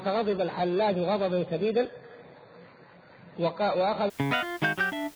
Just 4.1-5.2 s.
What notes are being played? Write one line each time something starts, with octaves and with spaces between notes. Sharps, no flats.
C#3
B3 D#5 F5 F#5
F4
D#3 G#3 F#4 F5 G6
F#3 F#4 G4 G6
D4 E5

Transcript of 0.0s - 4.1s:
فغضب الحلاج غضبا شديدا وأخذ